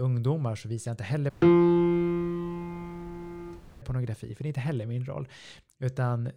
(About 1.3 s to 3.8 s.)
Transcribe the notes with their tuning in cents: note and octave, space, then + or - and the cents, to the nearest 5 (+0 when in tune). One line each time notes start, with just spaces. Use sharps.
F3 -20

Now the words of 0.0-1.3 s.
ungdomar så visar jag inte heller